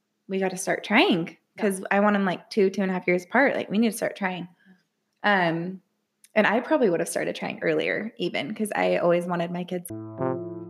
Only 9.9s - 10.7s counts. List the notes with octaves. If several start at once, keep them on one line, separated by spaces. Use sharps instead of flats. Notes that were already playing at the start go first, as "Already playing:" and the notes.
Already playing: A2
C3 F3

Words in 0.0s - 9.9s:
we got to start trying because I want them like two, two and a half years apart. Like we need to start trying. Um, and I probably would have started trying earlier, even because I always wanted my kids